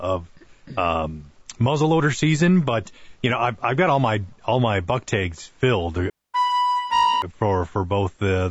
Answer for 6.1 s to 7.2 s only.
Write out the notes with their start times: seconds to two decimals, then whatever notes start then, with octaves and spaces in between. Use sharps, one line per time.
6.34 B5
6.91 A#5 B5